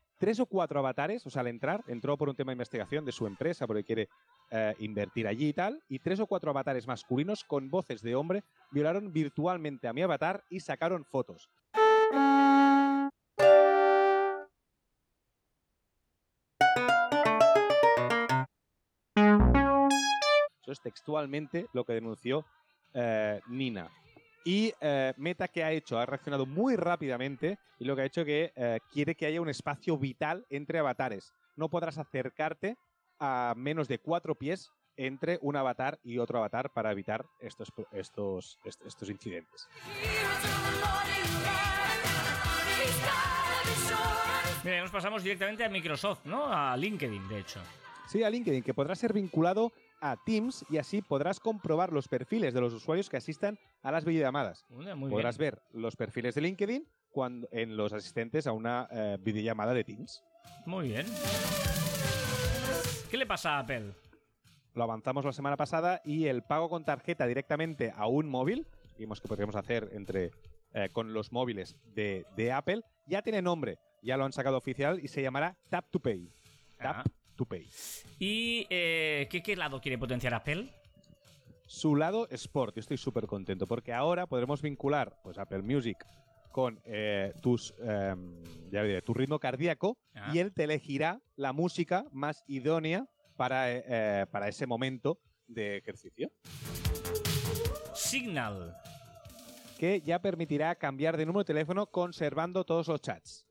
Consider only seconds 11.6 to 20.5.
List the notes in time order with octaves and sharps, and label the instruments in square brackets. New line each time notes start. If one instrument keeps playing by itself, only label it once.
[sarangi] A4
C#4
[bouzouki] D4 F5 [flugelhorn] G4
[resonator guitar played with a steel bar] F#5
B3
F5
D4
A3
E5
G#4
D5
A#4
B2
A#3
C3
[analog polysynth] G#3
B1
C#4
G#5
D5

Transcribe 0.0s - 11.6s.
tres o cuatro avatares, o sea, al entrar, entró por un tema de investigación de su empresa porque quiere eh, invertir allí y tal, y tres o cuatro avatares masculinos con voces de hombre violaron virtualmente a mi avatar y sacaron fotos.